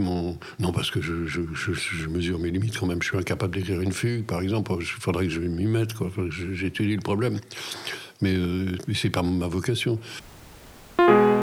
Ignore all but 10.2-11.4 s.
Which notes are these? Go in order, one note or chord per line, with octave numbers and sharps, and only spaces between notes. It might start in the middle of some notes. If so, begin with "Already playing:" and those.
F4
B2 G#3 G#4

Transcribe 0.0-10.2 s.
mon... Non, parce que je, je, je, mesure mes limites quand même. Je suis incapable d'écrire une fugue, par exemple. Il faudrait que je m'y mette. J'étudie le problème mais, euh, c'est pas ma vocation.